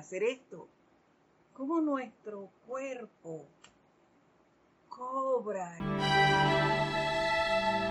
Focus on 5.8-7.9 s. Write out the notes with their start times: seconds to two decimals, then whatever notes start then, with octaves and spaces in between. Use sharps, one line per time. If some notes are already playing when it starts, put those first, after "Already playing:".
Already playing: D2 D3 G3 E4
6.01 G5 B5
6.48 E5 A5
7.42 A2 G3 E4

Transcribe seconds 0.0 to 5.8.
hacer esto cómo nuestro cuerpo cobra